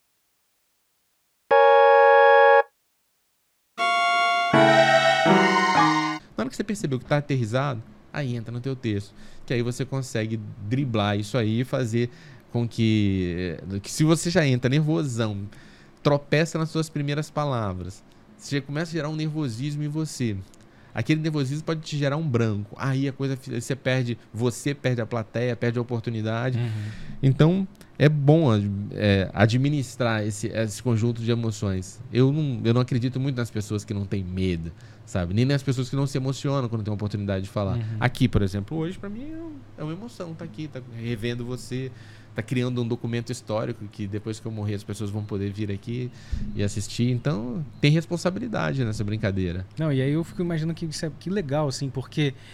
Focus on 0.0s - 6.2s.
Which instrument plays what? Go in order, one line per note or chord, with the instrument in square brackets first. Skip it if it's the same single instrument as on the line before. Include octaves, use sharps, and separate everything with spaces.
[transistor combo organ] A#4 C#5 G#5
[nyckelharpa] F5 C#6
[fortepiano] C#3 A3 E4 [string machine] E5 G5 A#6 [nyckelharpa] F#5
[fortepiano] E3 F#3 G3 [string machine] A#5 C6
[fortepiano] D#3 G#5 D6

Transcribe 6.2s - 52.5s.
Na hora que você percebeu que está aterrizado, aí entra no teu texto, que aí você consegue driblar isso aí e fazer com que, eh, que se você já entra nervosão, tropeça nas suas primeiras palavras, você já começa a gerar um nervosismo em você. Aquele nervosismo pode te gerar um branco. Aí a coisa você perde, você perde a plateia, perde a oportunidade. Uhum. Então, é bom é, administrar esse, esse conjunto de emoções. Eu não, eu não acredito muito nas pessoas que não têm medo, sabe? Nem nas pessoas que não se emocionam quando tem a oportunidade de falar. Uhum. Aqui, por exemplo, hoje, pra mim, é é uma emoção. Tá aqui, tá revendo você, tá criando um documento histórico que depois que eu morrer as pessoas vão poder vir aqui e assistir. Então, tem responsabilidade nessa brincadeira. Não, e aí eu fico imaginando que isso é que legal, assim, porque